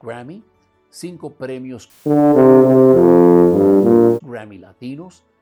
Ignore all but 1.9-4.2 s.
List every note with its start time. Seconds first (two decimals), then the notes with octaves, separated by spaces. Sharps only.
2.06 D3
2.35 C3
2.65 C3
2.94 F2
3.53 G2
3.82 A#2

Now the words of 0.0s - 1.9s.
Grammy, 5 premios